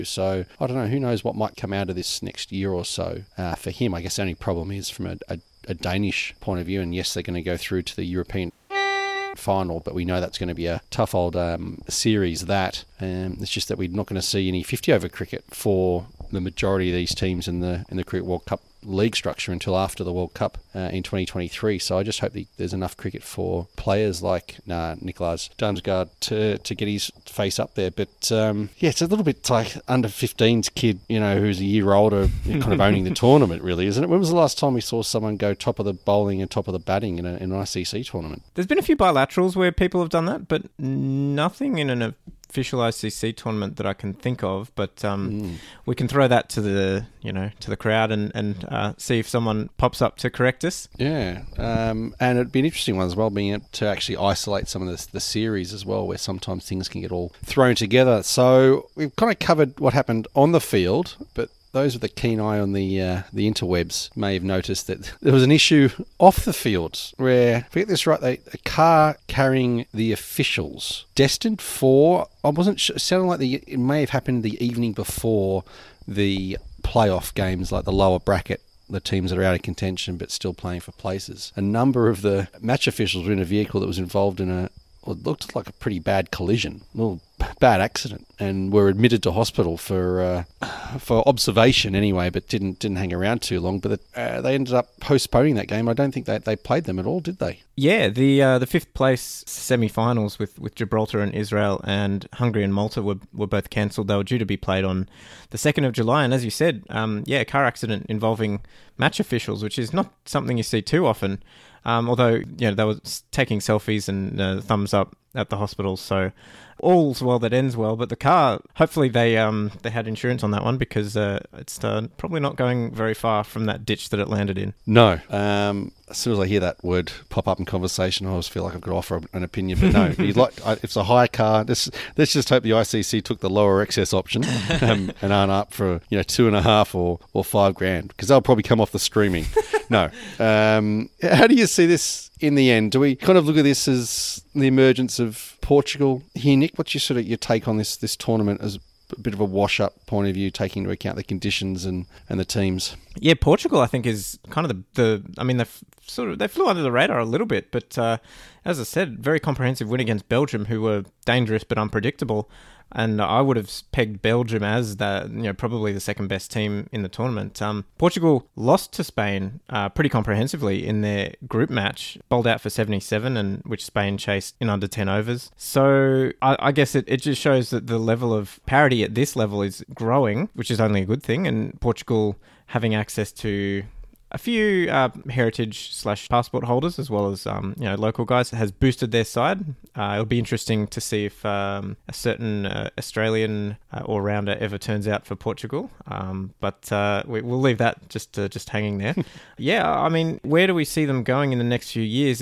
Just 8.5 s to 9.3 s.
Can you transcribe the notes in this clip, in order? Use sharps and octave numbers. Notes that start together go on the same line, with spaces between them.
G4 B6